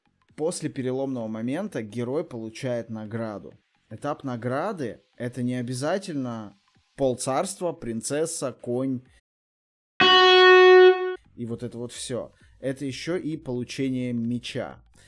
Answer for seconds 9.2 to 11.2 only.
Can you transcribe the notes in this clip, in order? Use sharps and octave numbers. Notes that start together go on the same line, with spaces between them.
F#4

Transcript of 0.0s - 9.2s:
После переломного момента герой получает награду. Этап награды— это не обязательно полцарства, принцесса, конь